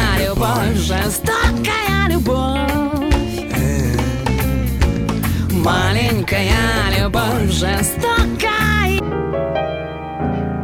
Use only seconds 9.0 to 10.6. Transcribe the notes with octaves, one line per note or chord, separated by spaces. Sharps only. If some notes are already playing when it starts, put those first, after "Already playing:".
Already playing: D#2 C#3 E3 G#4
G4 A#4
C#5 E5
D#5 G5
E2 C#3 G3 B3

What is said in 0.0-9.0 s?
любовь, жестокая любовь Маленькая любовь, жестокая